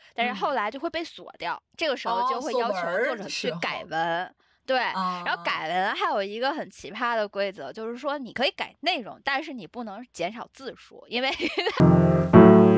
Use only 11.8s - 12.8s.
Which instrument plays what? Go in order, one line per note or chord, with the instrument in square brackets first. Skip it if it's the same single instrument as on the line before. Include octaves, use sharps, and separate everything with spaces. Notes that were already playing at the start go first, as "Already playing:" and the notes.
Already playing: [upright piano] F2 C3 D#3
A2 F#3 A3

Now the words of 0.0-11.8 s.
但是后来就会被锁掉，这个时候就会要求作者去改文。对，然后改文还有一个很奇葩的规则，就是说你可以改内容，但是你不能减少字数，因为